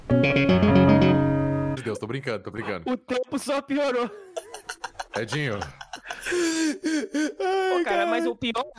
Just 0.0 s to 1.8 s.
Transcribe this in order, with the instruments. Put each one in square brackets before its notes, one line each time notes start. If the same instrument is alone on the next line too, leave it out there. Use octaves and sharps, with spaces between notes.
[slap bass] B2 [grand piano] C#4
[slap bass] C#3
[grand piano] C#4
[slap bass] C#3
[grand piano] F#2 [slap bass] F#3
[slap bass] G#3
[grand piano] C#3
[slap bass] F#3
[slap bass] G#3 [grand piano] D#4
[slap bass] F#3
[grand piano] D#4